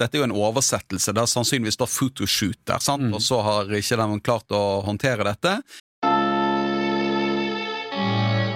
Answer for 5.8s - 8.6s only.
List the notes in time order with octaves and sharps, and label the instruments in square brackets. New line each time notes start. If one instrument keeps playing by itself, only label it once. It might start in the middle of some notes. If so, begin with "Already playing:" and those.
[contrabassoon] C#2 [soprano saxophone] A4 [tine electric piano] F5 A5 E6
[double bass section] A2 G3 [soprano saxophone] C#4